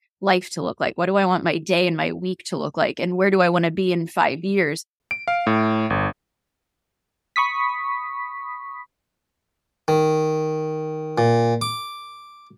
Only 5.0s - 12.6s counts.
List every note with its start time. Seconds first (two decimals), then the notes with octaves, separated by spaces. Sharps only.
5.11 D7
5.28 F5
5.47 A2
5.90 G1
7.36 B5 C#6 D#6 B6
9.88 D#3
11.18 A#2
11.61 D6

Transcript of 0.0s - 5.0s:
life to look like? What do I want my day and my week to look like? And where do I want to be in five years?